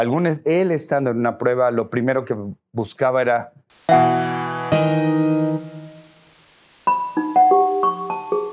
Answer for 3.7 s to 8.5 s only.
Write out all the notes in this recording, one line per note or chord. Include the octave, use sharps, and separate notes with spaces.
B2 E3 E5 F#5
D#3 E3 D#4 D#5
B5
D#4
F#5
G4
C#6
A5
G#4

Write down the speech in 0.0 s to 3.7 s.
él estando en una prueba, lo primero que buscaba era